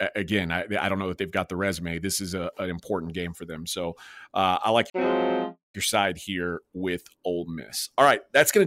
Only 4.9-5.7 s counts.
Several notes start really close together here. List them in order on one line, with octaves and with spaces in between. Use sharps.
F#3 C4 F3 G#3